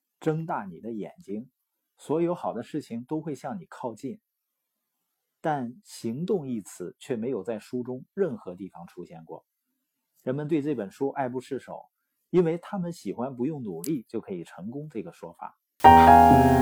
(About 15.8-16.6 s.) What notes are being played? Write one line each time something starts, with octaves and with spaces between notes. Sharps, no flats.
E2 G5 A#5
F5 G#5
C3